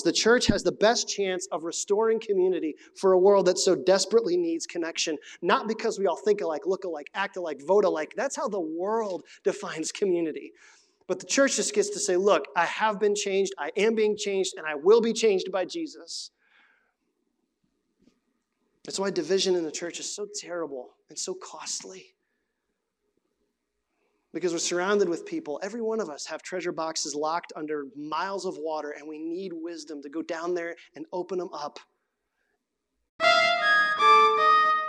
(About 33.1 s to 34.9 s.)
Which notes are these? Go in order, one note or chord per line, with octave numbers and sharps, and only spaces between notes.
E5 F5
D#5 G#6
A4 D6
D#5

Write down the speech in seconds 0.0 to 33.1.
The church has the best chance of restoring community for a world that so desperately needs connection. Not because we all think alike, look alike, act alike, vote alike. That's how the world defines community. But the church just gets to say, look, I have been changed, I am being changed, and I will be changed by Jesus. That's why division in the church is so terrible and so costly. Because we're surrounded with people. Every one of us have treasure boxes locked under miles of water, and we need wisdom to go down there and open them up.